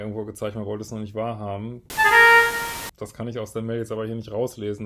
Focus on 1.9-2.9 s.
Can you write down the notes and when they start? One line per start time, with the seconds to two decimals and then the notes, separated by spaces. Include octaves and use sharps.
1.98 A5
2.05 G#4
2.11 A#4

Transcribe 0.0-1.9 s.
irgendwo gezeigt, man wollte es noch nicht wahrhaben.